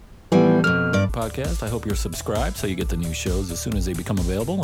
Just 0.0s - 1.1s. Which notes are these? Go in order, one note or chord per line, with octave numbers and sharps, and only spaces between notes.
A2 E3 F3 G3 B3
F2 B2 F6
G2 D5